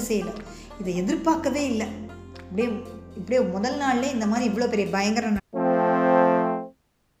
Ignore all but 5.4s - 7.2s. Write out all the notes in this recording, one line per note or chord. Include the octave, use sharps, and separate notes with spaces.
F3 A3 C4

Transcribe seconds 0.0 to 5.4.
செய்யலை. இதை எதிர்பார்க்கவே இல்லை. அப்படியே இப்படியே முதல் நாள்லேயே இந்த மாதிரி இவ்வளோ பெரிய பயங்கரம்